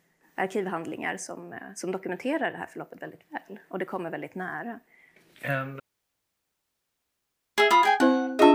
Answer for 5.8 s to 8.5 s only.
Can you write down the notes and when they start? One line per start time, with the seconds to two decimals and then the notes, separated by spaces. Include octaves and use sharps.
7.58 G#4 E5
7.71 F4 B5 D#6
7.83 G#4 G5 G#5
8.00 C4 E4 C5 F#5
8.39 D4 F4 G#4 D#5 E5